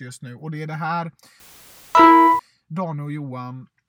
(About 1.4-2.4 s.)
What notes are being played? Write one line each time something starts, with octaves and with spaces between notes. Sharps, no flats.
E4 A#4 E5 B5